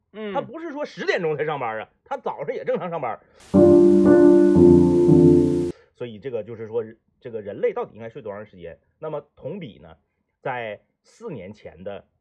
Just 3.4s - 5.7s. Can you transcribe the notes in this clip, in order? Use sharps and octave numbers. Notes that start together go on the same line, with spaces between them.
G3 D4 F4
G3 D4 F4
F2 D3 F3
F2 D3 F3